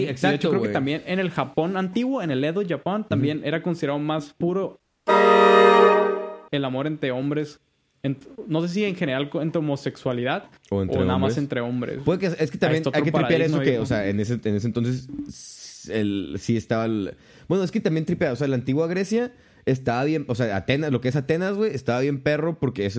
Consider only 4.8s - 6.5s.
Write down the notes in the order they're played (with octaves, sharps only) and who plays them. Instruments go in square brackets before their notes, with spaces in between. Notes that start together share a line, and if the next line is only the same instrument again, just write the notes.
[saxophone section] G3 A#3 D#4 G#4 D#5